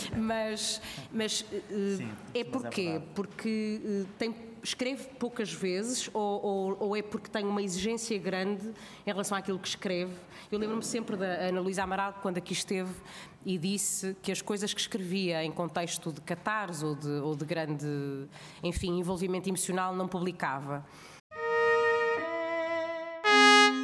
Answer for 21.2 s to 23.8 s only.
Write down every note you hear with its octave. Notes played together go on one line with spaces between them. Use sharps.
A#4 D#5
E4
C4 G#4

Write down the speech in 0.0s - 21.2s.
mas, mas uh, Sim, é porquê? É porque uh, tem escreve poucas vezes ou, ou, ou, é porque tem uma exigência grande em relação àquilo que escreve? Eu lembro-me sempre da Ana Luísa Amaral, quando aqui esteve, e disse que as coisas que escrevia em contexto de catarse ou de, ou de grande, enfim, envolvimento emocional não publicava.